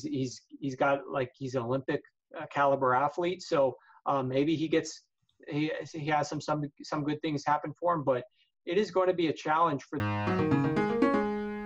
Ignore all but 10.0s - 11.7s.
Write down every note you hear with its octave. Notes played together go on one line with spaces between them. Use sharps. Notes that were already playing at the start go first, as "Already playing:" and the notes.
Already playing: G#2
F#3
D#3
C#3
D#3
G#3
A#3
C#4
G#3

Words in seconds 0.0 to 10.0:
he's he's got like he's an Olympic uh, caliber athlete, so um, maybe he gets he he has some some some good things happen for him. But it is going to be a challenge for